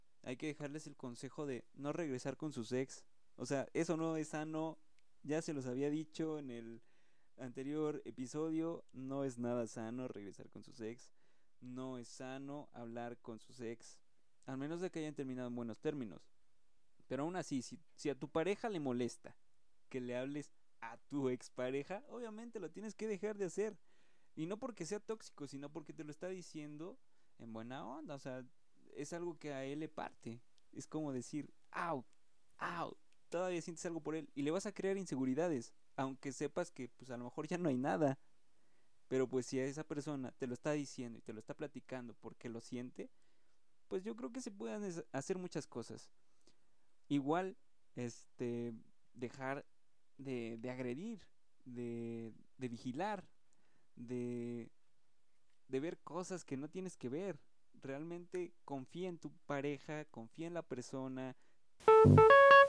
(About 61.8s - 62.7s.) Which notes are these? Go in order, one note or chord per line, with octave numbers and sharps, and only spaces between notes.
A4
G1
A4
C#5
C#5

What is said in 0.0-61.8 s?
hay que dejarles el consejo de no regresar con sus ex. O sea, eso no es sano, ya se los había dicho en el anterior episodio, no es nada sano regresar con sus ex no es sano hablar con sus ex, al menos de que hayan terminado en buenos términos. Pero aún así, si, a tu pareja le molesta que le hables a tu expareja, obviamente lo tienes que dejar de hacer. Y no porque sea tóxico, sino porque te lo está diciendo en buena onda. O sea, es algo que a él le parte. Es como decir, au, au, todavía sientes algo por él. Y le vas a crear inseguridades, aunque sepas que pues a lo mejor ya no hay nada. Pero pues si esa persona te lo está diciendo y te lo está platicando porque lo siente, pues yo creo que se pueden hacer muchas cosas. Igual, este, dejar de, de agredir, de, de vigilar, de, de ver cosas que no tienes que ver. Realmente confía en tu pareja, confía en la persona.